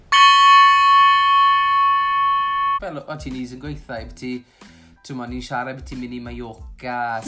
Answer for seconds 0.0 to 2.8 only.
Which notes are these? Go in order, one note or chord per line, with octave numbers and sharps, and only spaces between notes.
C#6 A6 C#7 F#7 G7